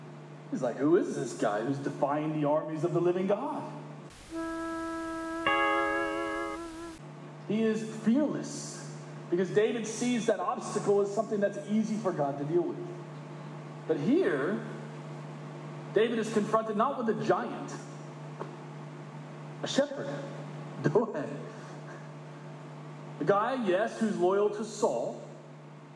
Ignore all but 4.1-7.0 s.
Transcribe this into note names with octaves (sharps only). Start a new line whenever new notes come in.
E4
G#4 C#5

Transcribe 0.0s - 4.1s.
He's like, who is this guy who's defying the armies of the living God?